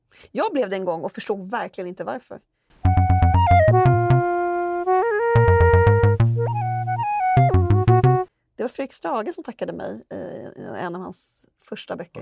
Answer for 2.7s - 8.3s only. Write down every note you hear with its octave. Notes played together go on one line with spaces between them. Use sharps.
F#2 F#5
F#2
F#2
F2
F#2 A#5
F#2 F5
D#5
A#2 F#4
C3 F4
G#2
A#2
C3
F#4
A#4
G#4
A#4
A#2
F#2
F2
F#2
G#2
G#2
A#2
A#4
A#5
G#5
F#5
F#5
A#5
G#5
F#5
C3 F5
F#2 F#4
F4
G#2 F#4
A#2 F#4
C3 F#4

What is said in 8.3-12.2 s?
Det var Fredrik Strage som tackade mig i en av hans första böcker.